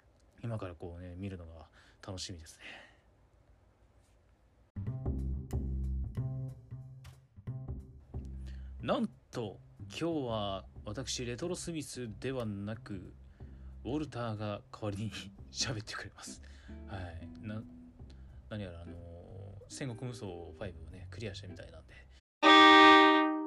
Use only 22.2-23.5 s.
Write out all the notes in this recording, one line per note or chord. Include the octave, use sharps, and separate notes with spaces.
D#4 G4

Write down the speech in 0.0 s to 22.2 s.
今からこうね見るのが楽しみですね。なんと今日は私レトロスミスではなくウォルターが代わりに喋ってくれます。はい。な何やらあの 戦国無双5をねクリアしたみたいなんで、